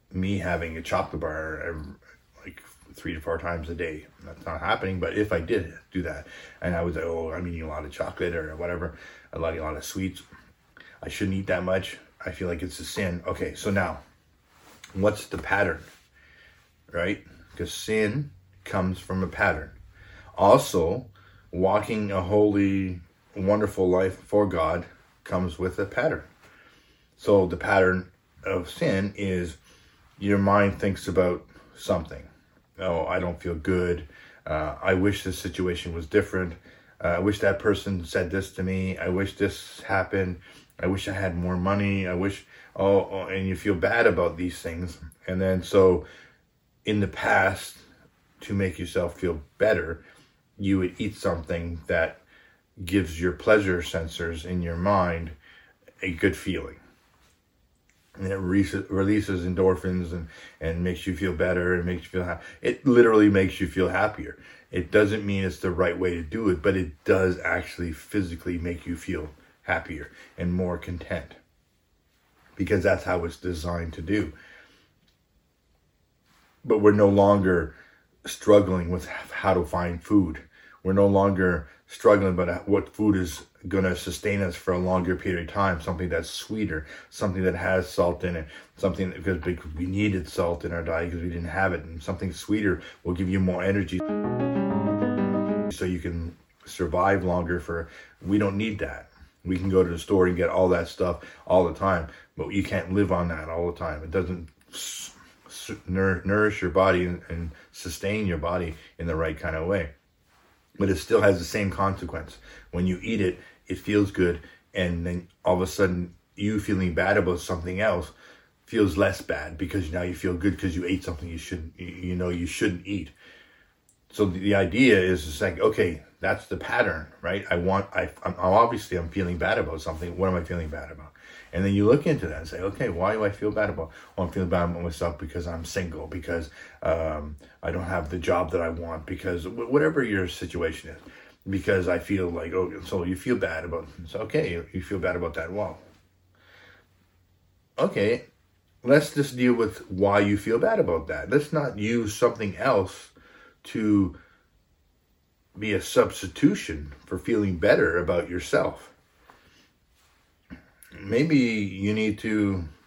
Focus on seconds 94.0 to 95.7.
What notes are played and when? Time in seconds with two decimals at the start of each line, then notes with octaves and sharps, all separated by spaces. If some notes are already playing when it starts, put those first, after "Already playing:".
Already playing: D#4
94.09 G#3
94.24 B2
94.40 C#4
94.55 G3
94.70 G#2
94.86 D#4
95.02 B3
95.17 G3
95.33 D#4
95.48 G#3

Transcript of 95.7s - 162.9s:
so you can survive longer. For we don't need that. We can go to the store and get all that stuff all the time, but you can't live on that all the time. It doesn't nourish your body and, and sustain your body in the right kind of way. But it still has the same consequence. When you eat it, it feels good, and then all of a sudden you feeling bad about something else feels less bad because now you feel good because you ate something you shouldn't you know you shouldn't eat. So the idea is to say okay that's the pattern right? I want I, i'm obviously i'm feeling bad about something. What am i feeling bad about and then you look into that and say, okay, why do I feel bad about? Well, I'm feeling bad about myself because I'm single, because um, I don't have the job that I want, because whatever your situation is, because I feel like, oh, so you feel bad about, so okay, you feel bad about that. Well, okay, let's just deal with why you feel bad about that. Let's not use something else to be a substitution for feeling better about yourself maybe you need to